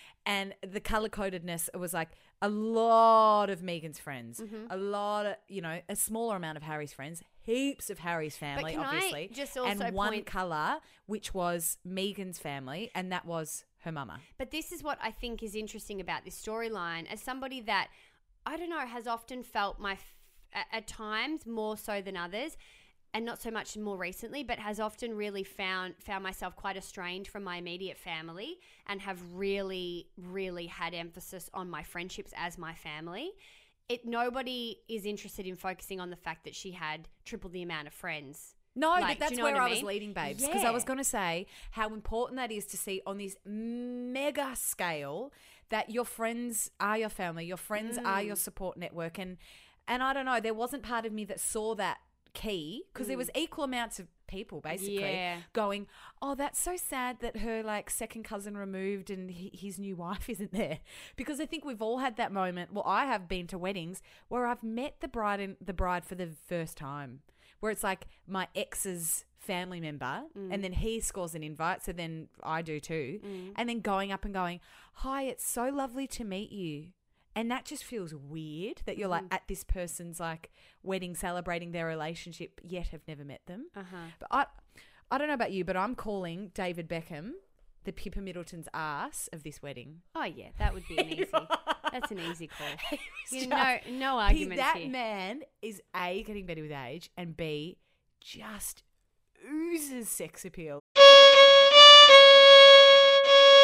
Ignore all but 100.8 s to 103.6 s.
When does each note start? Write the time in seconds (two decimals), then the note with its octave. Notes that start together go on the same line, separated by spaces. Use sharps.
100.97 C#5
101.36 C#5
101.74 D5
102.11 C#5
103.26 C#5